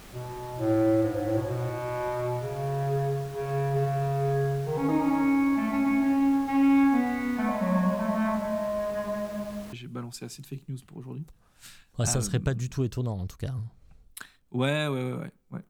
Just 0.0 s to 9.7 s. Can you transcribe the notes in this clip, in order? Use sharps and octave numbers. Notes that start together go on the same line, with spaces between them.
B2
A2
G#2
G#2
A2
B2
B2
C#3
C#3
C#3
D#3
C#4
D#4
C#4
C#4
A3
C#4
C#4
C#4
C#4
B3
A3
G#3
F#3
F#3
G#3
A3
G#3
A3
G#3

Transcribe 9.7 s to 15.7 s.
J'ai balancé assez de fake news pour aujourd'hui. Ouais, ça Euh, serait pas du tout étonnant en tout cas. Ouais, ouais, ouais, ouais.